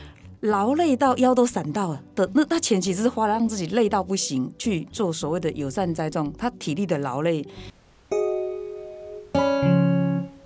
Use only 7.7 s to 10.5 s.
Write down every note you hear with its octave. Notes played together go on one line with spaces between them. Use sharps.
F#4 G#4 D#5
C#4 D5 B5
C#3 F3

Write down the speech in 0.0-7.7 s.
劳累到腰都闪到了的。那他钱其实是花了让自己累到不行去做所谓的友善栽种，他体力的劳累、